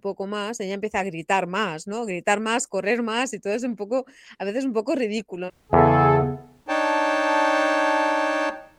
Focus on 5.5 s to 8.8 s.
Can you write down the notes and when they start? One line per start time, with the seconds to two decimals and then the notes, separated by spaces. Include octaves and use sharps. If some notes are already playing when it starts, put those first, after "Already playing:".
5.73 E2 C#3 B3 G#4 A4
6.68 D4 D#4 C#5 G5 A5